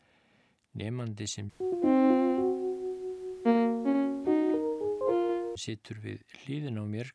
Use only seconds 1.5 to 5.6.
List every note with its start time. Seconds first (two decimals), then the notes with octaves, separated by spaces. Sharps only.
1.60 F#4
1.72 F4
1.84 C4 D#4
2.10 F4
2.38 F#4
3.46 A#3
3.86 C#4
4.26 D#4 F#4
4.54 A#4
4.81 G#4
5.01 C5
5.08 F4 A#4